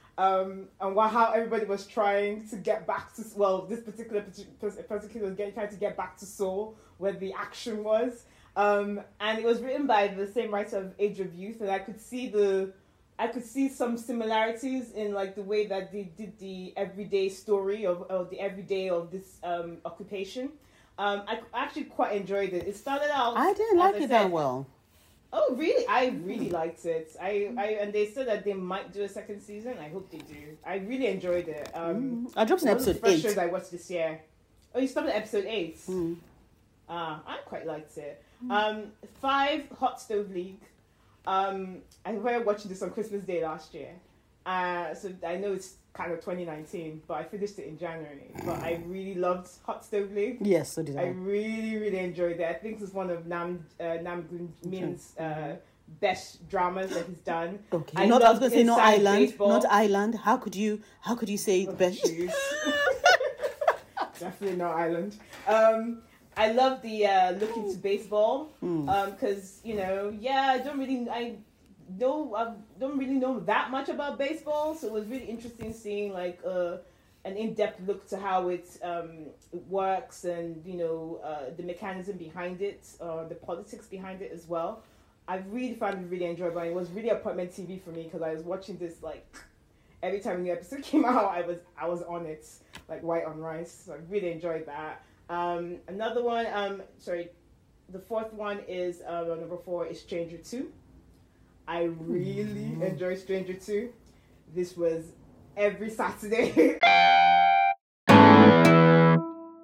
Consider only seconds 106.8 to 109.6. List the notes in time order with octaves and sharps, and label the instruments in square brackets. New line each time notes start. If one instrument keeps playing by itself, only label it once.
[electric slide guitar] F5 G5
[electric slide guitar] E2 E3 [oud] G#2 A3 C#4
[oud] E4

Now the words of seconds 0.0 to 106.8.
Um, and what, how everybody was trying to get back to well, this particular prosecutor was getting trying to get back to Seoul, where the action was. Um, and it was written by the same writer of Age of Youth, and I could see the, I could see some similarities in like the way that they did the everyday story of, of the everyday of this um, occupation. Um, I actually quite enjoyed it. It started out. I didn't like I it that well. Oh, really? I really liked it. I, I and they said that they might do a second season. I hope they do. I really enjoyed it. Um, I dropped in one of the episode eight. shows I watched this year. Oh, you stopped at episode eight. Mm. Ah, I quite liked it. Um, five Hot Stove League. Um, I started watching this on Christmas Day last year. Uh, so I know it's kind of 2019, but I finished it in January. But I really loved Hot Stove League. Yes, so did I I. really, really enjoyed it. I think it's one of Nam uh, Namgoong Min's uh, best dramas that he's done. Okay, I not I was gonna say not island, Baseball. not island. How could you? How could you say Oh, best? Definitely not Island. Um, I love the uh, look into baseball Hmm. because you know, yeah, I don't really, I know, I don't really know that much about baseball, so it was really interesting seeing like uh, an in-depth look to how it, um, it works and you know uh, the mechanism behind it, uh, the politics behind it as well. I really found it really enjoyable. It was really appointment TV for me because I was watching this like every time a new episode came out, I was I was on it like white on rice. So I really enjoyed that. Um, another one, um, sorry, the fourth one is uh, number four is Stranger Two. I really enjoyed Stranger Two. This was every Saturday.